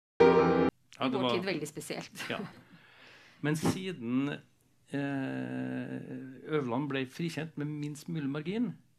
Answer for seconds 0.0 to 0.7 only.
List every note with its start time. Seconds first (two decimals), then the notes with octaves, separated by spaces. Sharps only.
0.20 F2 G4 A#4
0.39 E3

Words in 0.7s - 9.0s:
Ja, i vår var- tid veldig spesielt. Ja. Men siden eh, Øverland ble frikjent med minst mulig margin,